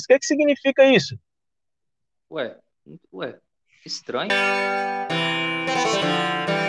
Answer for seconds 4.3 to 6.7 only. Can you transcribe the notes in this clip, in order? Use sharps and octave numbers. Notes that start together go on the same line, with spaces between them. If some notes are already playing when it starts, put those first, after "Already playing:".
Already playing: G3 B3
C3 E3
C4
B3
A3
G3
D3 F3
E3 G3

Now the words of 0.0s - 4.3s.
O que, é que significa isso? Ué, ué, Estranho.